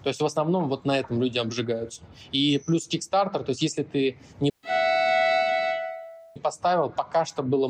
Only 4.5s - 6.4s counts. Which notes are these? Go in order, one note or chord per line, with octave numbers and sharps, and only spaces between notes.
E5 F#5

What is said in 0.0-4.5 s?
То есть в основном вот на этом люди обжигаются. И плюс Kickstarter, то есть если ты не